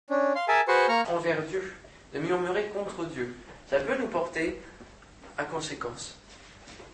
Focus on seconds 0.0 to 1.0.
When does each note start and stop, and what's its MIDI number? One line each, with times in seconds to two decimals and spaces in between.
0.10 0.33 61
0.10 0.33 62
0.35 0.45 77
0.35 0.45 84
0.48 0.61 68
0.48 0.61 70
0.48 0.61 76
0.48 0.61 80
0.48 0.61 81
0.68 0.87 66
0.68 0.87 68
0.68 0.87 71
0.68 0.87 72
0.68 0.87 84
0.68 0.87 85
0.89 1.01 58
0.89 1.01 82
0.89 1.01 85
0.89 1.01 89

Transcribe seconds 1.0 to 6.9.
envers Dieu, de murmurer contre Dieu. Ça peut nous porter à conséquence.